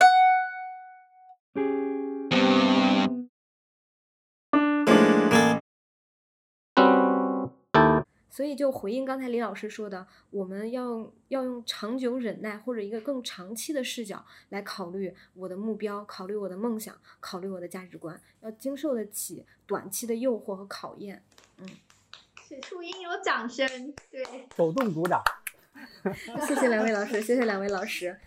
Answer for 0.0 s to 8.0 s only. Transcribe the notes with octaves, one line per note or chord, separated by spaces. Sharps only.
F#5
C#4 G4 G#4
E2 G2 C3 B3 C4
D4
A2 F3 G#3 A#3 D4
A1 A#3 G#4 A4
G3 C4 C#4 F#4 B4
D#2 E4 A4 G5 A5